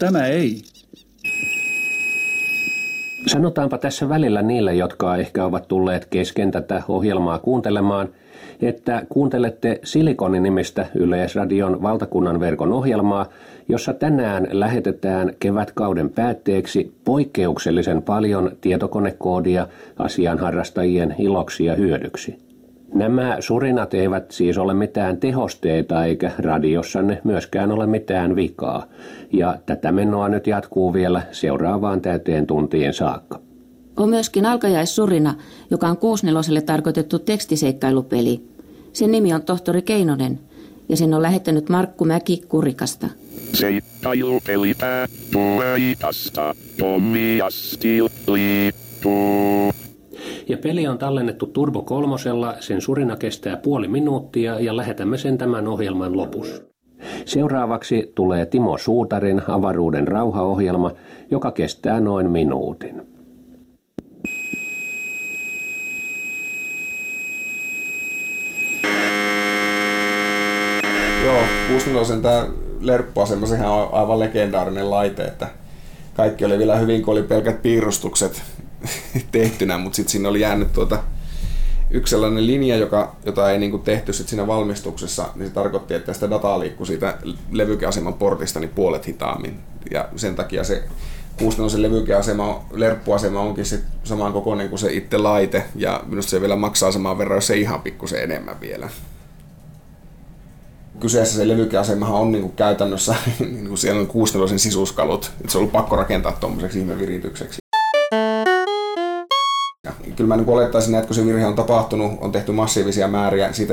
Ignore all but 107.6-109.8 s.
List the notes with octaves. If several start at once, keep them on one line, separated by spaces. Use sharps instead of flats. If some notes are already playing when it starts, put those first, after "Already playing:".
A5
D5
A3
F#4
G#4
F4
C#6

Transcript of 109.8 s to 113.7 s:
Ja kyllä mä niinku olettaisin, että kun se virhe on tapahtunut, on tehty massiivisia määriä, siitä